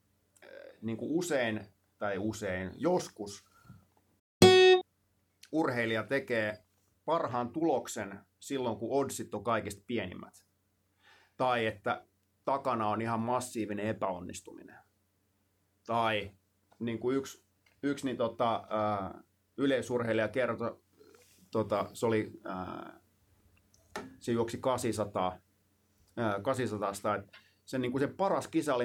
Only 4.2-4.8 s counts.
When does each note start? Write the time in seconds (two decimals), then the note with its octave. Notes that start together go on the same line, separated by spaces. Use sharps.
4.42 F#4